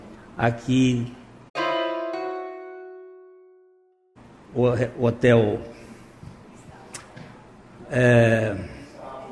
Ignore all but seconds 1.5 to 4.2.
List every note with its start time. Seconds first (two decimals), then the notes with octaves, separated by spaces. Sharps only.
1.55 E4 F4 C5 C#5 D#5
2.13 F#4